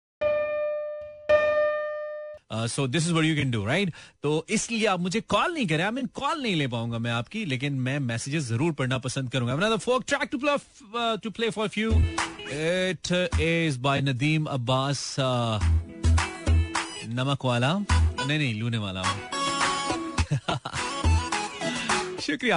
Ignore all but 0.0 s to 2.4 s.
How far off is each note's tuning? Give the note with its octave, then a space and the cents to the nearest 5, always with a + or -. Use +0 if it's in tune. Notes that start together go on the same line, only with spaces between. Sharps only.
D5 +30
D5 +40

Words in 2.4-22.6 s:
So this is what you can do right तो इसलिए आप मुझे कॉल नहीं करें। आई मीन कॉल नहीं ले पाऊँगा मैं आपकी लेकिन मैं मैसेजेस ज़रूर पढ़ना पसंद करूँगा। Play uh, to play for you it is by Nadeem Abbas uh, नमक वाला। नहीं नहीं लूने वाला। शुक्रिया,